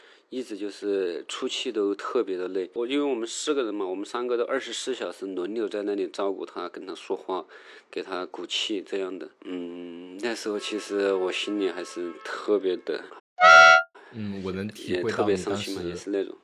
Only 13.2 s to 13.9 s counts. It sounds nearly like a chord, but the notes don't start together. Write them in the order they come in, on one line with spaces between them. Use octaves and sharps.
F#5 E5 F6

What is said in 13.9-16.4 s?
嗯，我能体会到你当别伤心嘛，也是那种。